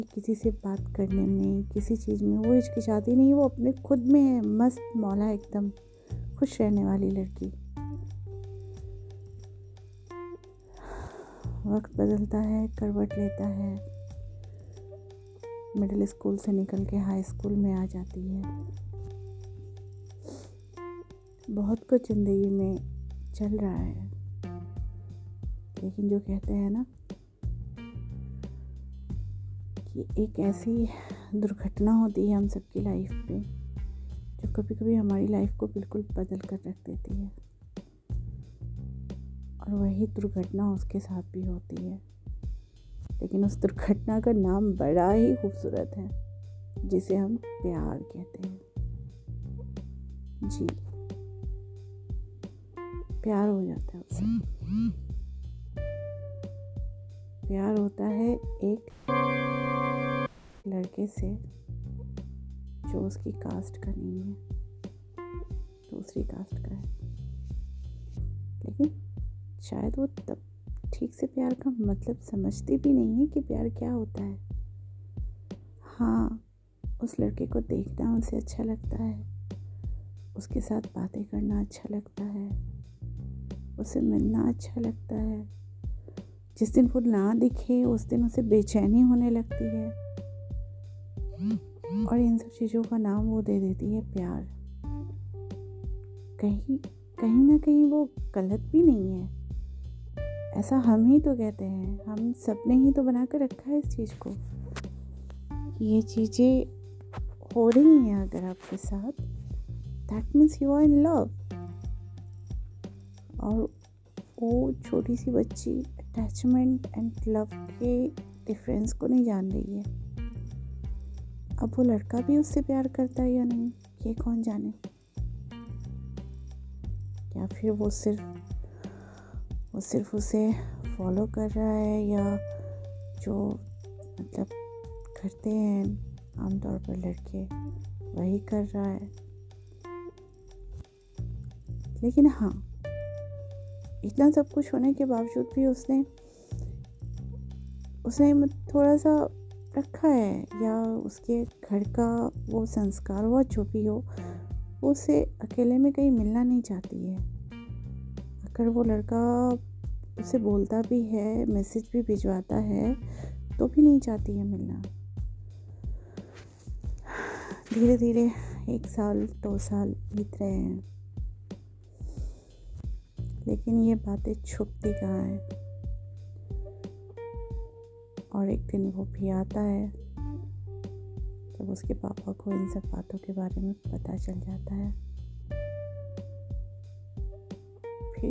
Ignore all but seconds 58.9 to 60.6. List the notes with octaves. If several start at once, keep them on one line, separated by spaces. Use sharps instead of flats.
C#3 B3 C5 C#5 C6 D6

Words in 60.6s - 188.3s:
लड़के से, जो उसकी कास्ट का नहीं है, दूसरी कास्ट का है। लेकिन शायद वो तब ठीक से प्यार का मतलब समझती भी नहीं है कि प्यार क्या होता है। हाँ उस लड़के को देखना उसे अच्छा लगता है। उसके साथ बातें करना अच्छा लगता है। उसे मिलना अच्छा लगता है। जिस दिन वो ना दिखे, उस दिन उसे बेचैनी होने लगती है। और इन सब चीज़ों का नाम वो दे देती है प्यार। कहीं कहीं ना कहीं वो गलत भी नहीं है। ऐसा हम ही तो कहते हैं। हम सबने ही तो बना कर रखा है इस चीज़ को। ये चीज़ें हो रही हैं अगर आपके साथ that means you are in love और वो छोटी सी बच्ची अटैचमेंट एंड लव के डिफरेंस को नहीं जान रही है। अब वो लड़का भी उससे प्यार करता है या नहीं, ये कौन जाने? या फिर वो सिर्फ़ वो सिर्फ़ उसे फॉलो कर रहा है या जो मतलब करते हैं। आमतौर पर लड़के वही कर रहा है। लेकिन हाँ इतना सब कुछ होने के बावजूद भी उसने उसने थोड़ा सा रखा है। या उसके घर का वो संस्कार हुआ, जो भी हो, वो उसे अकेले में कहीं मिलना नहीं चाहती है। अगर वो लड़का उसे बोलता भी है, मैसेज भी भिजवाता है तो भी नहीं चाहती है मिलना। धीरे धीरे एक साल, दो साल बीत रहे हैं। लेकिन ये बातें छुपती कहाँ हैं? और एक दिन वो भी आता है, जब उसके पापा को इन सब बातों के बारे में पता चल जाता है। फिर